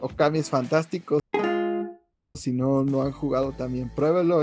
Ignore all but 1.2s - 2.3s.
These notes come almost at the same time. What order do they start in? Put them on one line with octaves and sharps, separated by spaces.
G#4 G#3 F4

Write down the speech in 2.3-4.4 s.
Si no, no han jugado también, pruébelo.